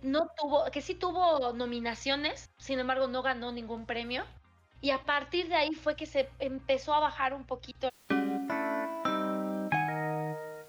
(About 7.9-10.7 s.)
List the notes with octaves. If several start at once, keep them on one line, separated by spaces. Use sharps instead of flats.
G3 G#3 C#4 F#4
A3 D4 E4
G3 C4 D#4 E6
D#3 D#4 F#5 G#5
A#4 D#5